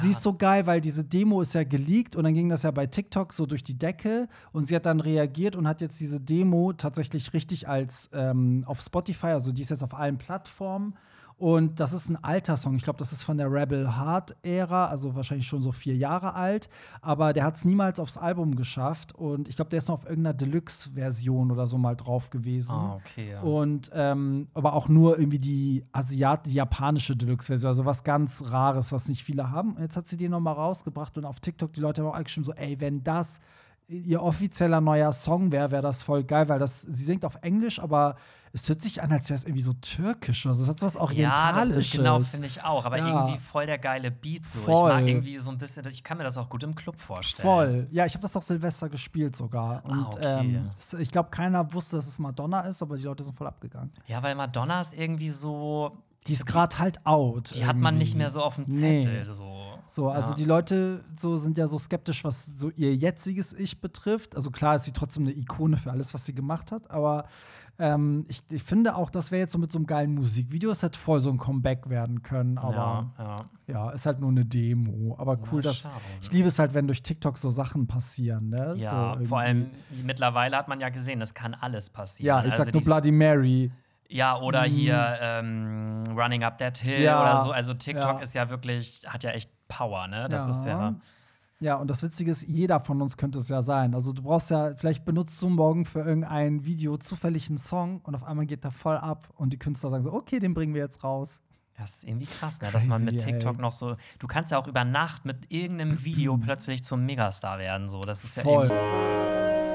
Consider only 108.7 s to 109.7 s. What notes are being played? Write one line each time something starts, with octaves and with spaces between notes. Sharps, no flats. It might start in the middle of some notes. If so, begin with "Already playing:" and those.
Already playing: G#2 D#4
F#3
F#3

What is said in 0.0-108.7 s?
sie ist so geil, weil diese Demo ist ja geleakt und dann ging das ja bei TikTok so durch die Decke und sie hat dann reagiert und hat jetzt diese Demo tatsächlich richtig als ähm, auf Spotify, also die ist jetzt auf allen Plattformen und das ist ein alter Song. Ich glaube, das ist von der Rebel Heart Ära, also wahrscheinlich schon so vier Jahre alt, aber der hat es niemals aufs Album geschafft und ich glaube, der ist noch auf irgendeiner Deluxe-Version oder so mal drauf gewesen. Ah, okay, ja. Und ähm, aber auch nur irgendwie die Asiat, die japanische Deluxe-Version, also was ganz Rares, was nicht viele haben. Und jetzt hat sie die noch mal rausgebracht und auf TikTok die Leute haben auch geschrieben so, ey, wenn das ihr offizieller neuer Song wäre, wäre das voll geil, weil das sie singt auf Englisch, aber es hört sich an, als wäre es irgendwie so türkisch oder so. Es hat so was Ja, orientalisches. ist, genau, finde ich auch. Aber Ja. irgendwie voll der geile Beat. So. Voll. Ich mag irgendwie so ein bisschen, ich kann mir das auch gut im Club vorstellen. Voll. Ja, ich habe das auch Silvester gespielt sogar. Und Ah, okay. ähm, ich glaube, keiner wusste, dass es Madonna ist, aber die Leute sind voll abgegangen. Ja, weil Madonna ist irgendwie so. Die ist gerade halt out. Die hat man irgendwie. nicht mehr so auf dem Nee. Zettel. So, So, also ja. die Leute so sind ja so skeptisch, was so ihr jetziges Ich betrifft. Also klar ist sie trotzdem eine Ikone für alles, was sie gemacht hat, aber ähm, ich, ich finde auch, das wäre jetzt so mit so einem geilen Musikvideo, es hätte voll so ein Comeback werden können, aber ja, ja, ja. ist halt nur eine Demo. Aber cool, dass ich liebe es halt, wenn durch TikTok so Sachen passieren, ne? so Ja, irgendwie. vor allem mittlerweile hat man ja gesehen, es kann alles passieren. Ja, ich Also sag nur Bloody Mary. Ja, oder hier ähm, Running Up That Hill Ja, oder so. Also TikTok ja. ist ja wirklich, hat ja echt Power, ne? Das ist ja. Ja, und das Witzige ist, jeder von uns könnte es ja sein. Also du brauchst ja, vielleicht benutzt du morgen für irgendein Video zufällig einen Song und auf einmal geht der voll ab und die Künstler sagen so, okay, den bringen wir jetzt raus. Das ist irgendwie krass, ne? dass man mit TikTok ey. noch so. Du kannst ja auch über Nacht mit irgendeinem Video plötzlich zum Megastar werden. So. Das ist ja Voll.